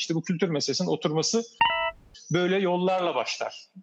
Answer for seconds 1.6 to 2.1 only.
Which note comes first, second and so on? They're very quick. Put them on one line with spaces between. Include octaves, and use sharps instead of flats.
A#5 B5 E5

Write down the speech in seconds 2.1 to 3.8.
böyle yollarla başlar.